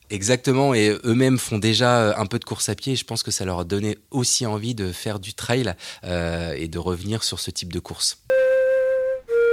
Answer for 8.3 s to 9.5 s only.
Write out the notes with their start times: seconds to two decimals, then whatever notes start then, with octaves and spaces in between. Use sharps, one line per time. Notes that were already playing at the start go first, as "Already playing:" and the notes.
Already playing: C5
9.30 A#4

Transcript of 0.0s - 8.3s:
Exactement, et eux-mêmes font déjà euh, un peu de course à pied. et Je pense que ça leur a donné aussi envie de faire du trail euh, et de revenir sur ce type de course.